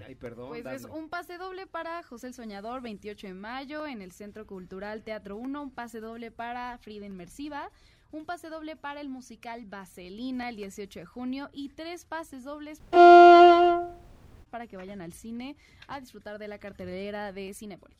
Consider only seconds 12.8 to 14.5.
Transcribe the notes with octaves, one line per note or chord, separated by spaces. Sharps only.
F4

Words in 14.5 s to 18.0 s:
para que vayan al cine a disfrutar de la cartelera de Cinepolis.